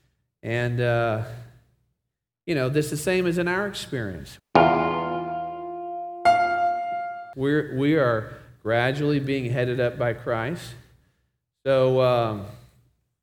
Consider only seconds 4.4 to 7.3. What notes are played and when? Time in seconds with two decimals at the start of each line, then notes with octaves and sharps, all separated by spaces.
4.55 E2 F4
6.25 F5